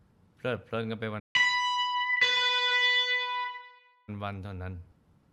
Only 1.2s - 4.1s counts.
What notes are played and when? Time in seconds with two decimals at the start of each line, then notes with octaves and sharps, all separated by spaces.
1.37 B5
2.22 B4